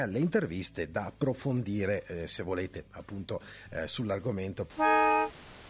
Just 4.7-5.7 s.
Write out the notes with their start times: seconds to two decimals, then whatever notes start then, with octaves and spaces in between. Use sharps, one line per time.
4.75 D#4
4.80 G#5
4.84 A4